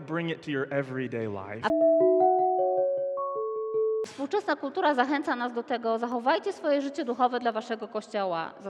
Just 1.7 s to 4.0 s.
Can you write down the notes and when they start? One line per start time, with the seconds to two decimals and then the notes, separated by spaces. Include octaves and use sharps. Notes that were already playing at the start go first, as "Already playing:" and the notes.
Already playing: D#4 E5
1.81 E5
2.00 F#4
2.20 F#5
2.39 F#5
2.59 C#5
2.77 C#5
2.97 C#5
3.17 C#6
3.36 A4
3.56 A4
3.74 A4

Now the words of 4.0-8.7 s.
współczesna kultura zachęca nas do tego, zachowajcie swoje życie duchowe dla waszego kościoła,